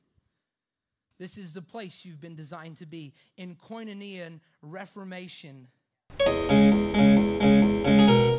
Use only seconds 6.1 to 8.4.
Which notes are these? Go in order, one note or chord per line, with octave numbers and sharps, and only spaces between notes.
C#5
E2 D#5
C#3 G#3
E2
C#3 G#3
E2
C#3 G#3
E2
C#3 G#3
G#4
B2 A#4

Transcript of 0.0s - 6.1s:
This is the place you've been designed to be in koinonia reformation,